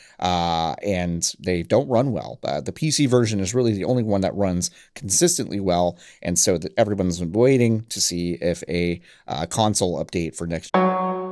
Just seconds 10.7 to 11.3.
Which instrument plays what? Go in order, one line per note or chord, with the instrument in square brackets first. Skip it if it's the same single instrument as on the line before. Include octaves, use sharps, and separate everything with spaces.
[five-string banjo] F#3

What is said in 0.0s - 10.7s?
uh, and they don't run well. Uh, the PC version is really the only one that runs consistently well. And so that everyone's been waiting to see if a uh, console update for next